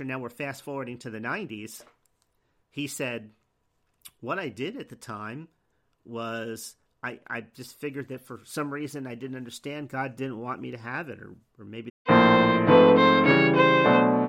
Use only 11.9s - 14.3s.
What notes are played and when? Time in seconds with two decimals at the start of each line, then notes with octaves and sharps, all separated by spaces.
12.09 A#1 A2 F3 A#3 C5
12.67 G#2 F3 A3 C4 B4
12.97 C5
13.25 C#3 E3 G3 C#5
13.55 C5
13.84 B2 F#3 A3 D4